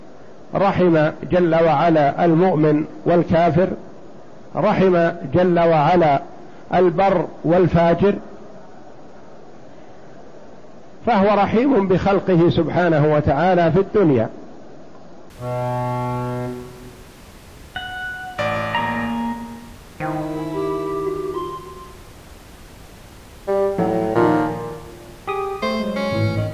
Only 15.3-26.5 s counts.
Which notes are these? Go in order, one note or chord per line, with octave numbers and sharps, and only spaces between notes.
B2
F#5
A1 D5
A#3 G#4 A#5
D#3 E4 C5 G5
A#4 G#5
G4
F#4
F4 C6
G3
A2 F#3
A#2 D#3 F3
G4 G#4 D#6
A3 C5
F#3 G#3
C#4
G#1 A2 E3
D#3